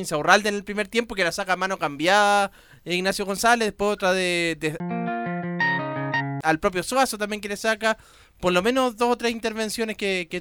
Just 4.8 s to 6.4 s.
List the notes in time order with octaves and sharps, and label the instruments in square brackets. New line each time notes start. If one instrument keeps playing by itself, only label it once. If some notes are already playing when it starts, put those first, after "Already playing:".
Already playing: [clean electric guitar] F3
A#3
F4
F3
F3
C#3 A#5
D#4
C#3
C#3 A#5